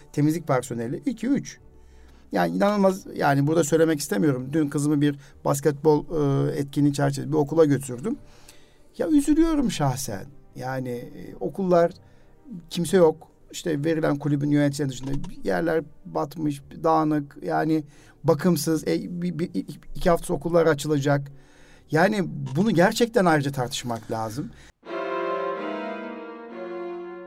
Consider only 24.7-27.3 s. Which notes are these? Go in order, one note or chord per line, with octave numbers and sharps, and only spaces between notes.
F3 G3 E4 F4 C5 C#5
G#3 A#3 D#4 E4 B4 F5
A#3
F#3 F4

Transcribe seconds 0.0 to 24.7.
Temizlik personeli iki üç. Yani inanılmaz yani burada söylemek istemiyorum. Dün kızımı bir basketbol e, etkinliği çerçevesinde bir okula götürdüm. Ya üzülüyorum şahsen. Yani e, okullar kimse yok işte verilen kulübün yöneticileri dışında yerler batmış, dağınık, yani bakımsız. E, bir, bir, iki hafta okullar açılacak. Yani bunu gerçekten ayrıca tartışmak lazım